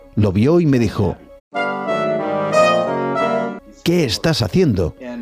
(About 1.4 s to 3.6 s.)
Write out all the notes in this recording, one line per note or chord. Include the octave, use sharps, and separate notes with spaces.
D3 G3 B3 D4 F5
G#2 D#3 F#3 A3 D4 E5
G#2 D#3 G3
A#2 F3 A3 C4 D#5
F#2 C#3 F#3 A#3 C#4
F#2 D3 G3 A#3 E5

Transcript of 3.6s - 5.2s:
¿qué estás haciendo?